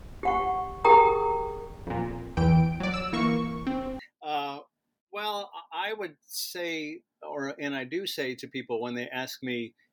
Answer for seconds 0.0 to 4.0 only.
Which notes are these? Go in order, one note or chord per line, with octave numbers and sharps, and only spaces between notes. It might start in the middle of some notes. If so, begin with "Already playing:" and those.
G4 F#5 C#6
G4 G#4 A#4 G5 A#5 D#6
F2 A#2
E2 E3 G5 D7
F#3 D5
E6
E3 A#3 C#6
C4